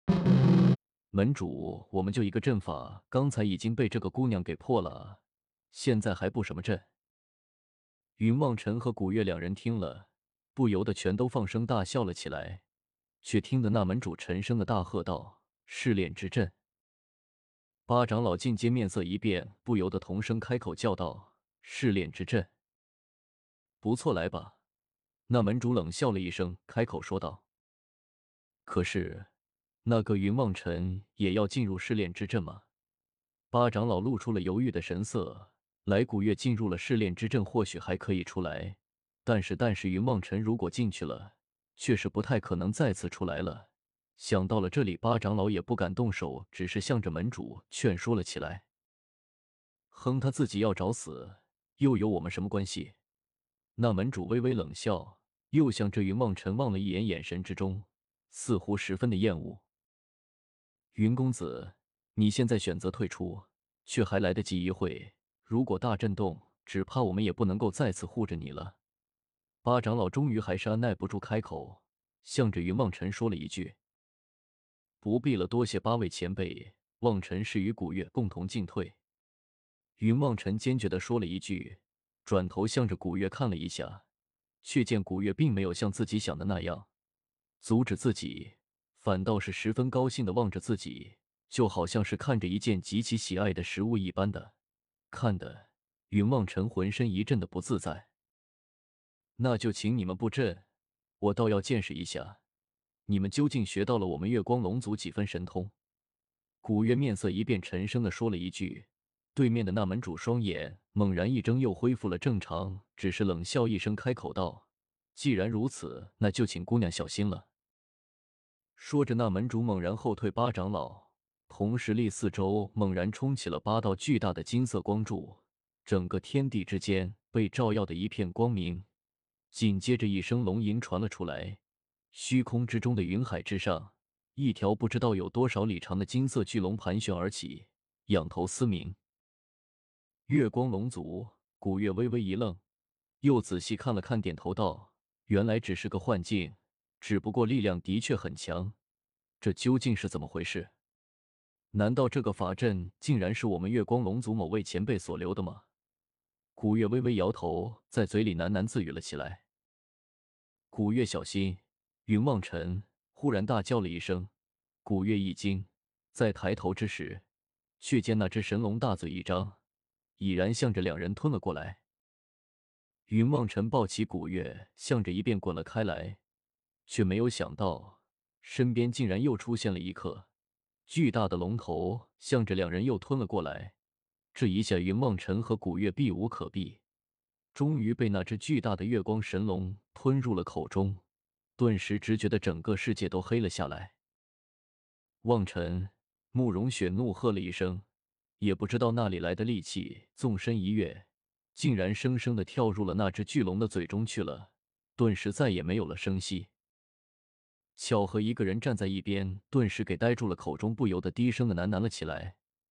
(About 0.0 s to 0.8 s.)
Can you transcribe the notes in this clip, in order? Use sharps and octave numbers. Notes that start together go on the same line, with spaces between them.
F3 G3
C3 E3 F#3
E3 F#3
C3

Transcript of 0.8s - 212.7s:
门主，我们就一个阵法，刚才已经被这个姑娘给破了，现在还布什么阵？云望尘和古月两人听了，不由得全都放声大笑了起来。却听得那门主沉声的大喝道：“试炼之阵！”八长老进阶面色一变，不由得同声开口叫道：“试炼之阵，不错，来吧。”那门主冷笑了一声，开口说道：“可是，那个云望尘也要进入试炼之阵吗？”八长老露出了犹豫的神色。来古月进入了试炼之阵，或许还可以出来，但是，但是云望尘如果进去了，却是不太可能再次出来了。想到了这里，八长老也不敢动手，只是向着门主劝说了起来。哼，他自己要找死，又有我们什么关系？那门主微微冷笑，又向着云望尘望了一眼，眼神之中似乎十分的厌恶。云公子，你现在选择退出，却还来得及一会。如果大震动，只怕我们也不能够再次护着你了。八长老终于还是按耐不住开口，向着云望尘说了一句：“不必了，多谢八位前辈。”望尘是与古月共同进退。云望尘坚决的说了一句，转头向着古月看了一下，却见古月并没有像自己想的那样阻止自己，反倒是十分高兴的望着自己，就好像是看着一件极其喜爱的食物一般的。看的云望尘浑身一阵的不自在，那就请你们布阵，我倒要见识一下，你们究竟学到了我们月光龙族几分神通。古月面色一变，沉声的说了一句。对面的那门主双眼猛然一睁，又恢复了正常，只是冷笑一声，开口道：“既然如此，那就请姑娘小心了。”说着，那门主猛然后退八长老。同时，立四周猛然冲起了八道巨大的金色光柱，整个天地之间被照耀的一片光明。紧接着，一声龙吟传了出来，虚空之中的云海之上，一条不知道有多少里长的金色巨龙盘旋而起，仰头嘶鸣。月光龙族古月微微一愣，又仔细看了看，点头道：“原来只是个幻境，只不过力量的确很强。这究竟是怎么回事？”难道这个法阵竟然是我们月光龙族某位前辈所留的吗？古月微微摇头，在嘴里喃喃自语了起来。古月小心！云望尘忽然大叫了一声。古月一惊，在抬头之时，却见那只神龙大嘴一张，已然向着两人吞了过来。云望尘抱起古月，向着一边滚了开来，却没有想到身边竟然又出现了一颗。巨大的龙头向着两人又吞了过来，这一下云梦尘和古月避无可避，终于被那只巨大的月光神龙吞入了口中，顿时只觉得整个世界都黑了下来。望尘，慕容雪怒喝了一声，也不知道哪里来的力气，纵身一跃，竟然生生的跳入了那只巨龙的嘴中去了，顿时再也没有了声息。小何，一个人站在一边，顿时给呆住了，口中不由得低声的喃喃了起来